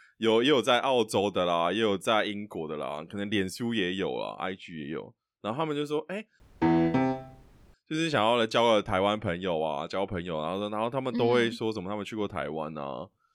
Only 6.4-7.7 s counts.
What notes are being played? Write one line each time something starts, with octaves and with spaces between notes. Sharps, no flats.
E2 E3
C3